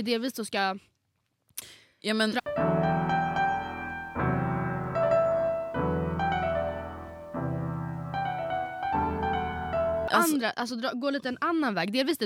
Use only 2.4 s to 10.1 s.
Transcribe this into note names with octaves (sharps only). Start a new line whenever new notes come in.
D5
E1 E2 D3 F#3 E5
G5
G5
G5
F#1 E2 C3 F#3
E5
D5
E5
E1 E2 D3 F#3 B4
G5
F#5
E5
D5
E2 C3 E3
G5
F#5
E5
F#5
G5
E1 D2 D3 G3 A5
G5
F#5
E5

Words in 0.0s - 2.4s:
delvis då ska Ja, men, dra